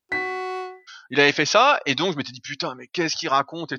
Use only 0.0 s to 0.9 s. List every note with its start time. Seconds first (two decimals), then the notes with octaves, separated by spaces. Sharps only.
0.12 F#4 B6